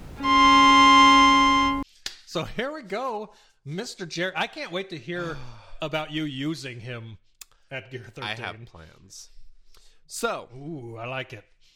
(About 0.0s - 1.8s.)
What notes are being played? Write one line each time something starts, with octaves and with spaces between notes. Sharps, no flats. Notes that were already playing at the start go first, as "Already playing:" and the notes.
C#4 C6